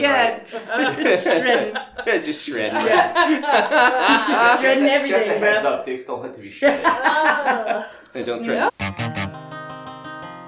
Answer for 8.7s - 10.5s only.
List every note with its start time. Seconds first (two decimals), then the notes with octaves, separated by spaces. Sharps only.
8.81 G2 F3
8.99 A#2 D#3
9.17 G2 C3
9.34 C4
9.51 D#4
9.69 C4
9.86 C4
10.04 D#4
10.22 F3